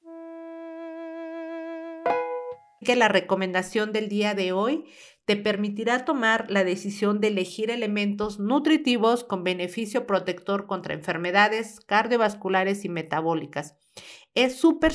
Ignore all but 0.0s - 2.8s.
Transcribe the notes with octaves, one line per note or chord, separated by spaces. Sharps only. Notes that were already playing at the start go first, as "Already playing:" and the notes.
E4
B4 F5 G#5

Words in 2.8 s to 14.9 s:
que la recomendación del día de hoy te permitirá tomar la decisión de elegir elementos nutritivos con beneficio protector contra enfermedades cardiovasculares y metabólicas. Es súper